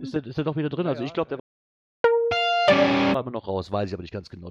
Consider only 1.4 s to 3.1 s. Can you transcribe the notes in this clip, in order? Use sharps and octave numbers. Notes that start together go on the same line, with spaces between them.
A#4
F5
G3 C#4 D5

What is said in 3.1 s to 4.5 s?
war immer noch raus, weiß ich aber nicht ganz genau.